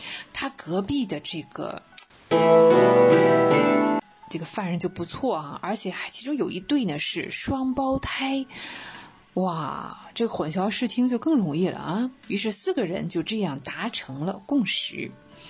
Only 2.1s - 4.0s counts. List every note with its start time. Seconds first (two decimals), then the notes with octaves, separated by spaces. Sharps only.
2.31 E3 A3 E4
2.70 B2 G3 B3 F#4
3.10 E3 B3 E4 G4
3.50 A3 D4 A4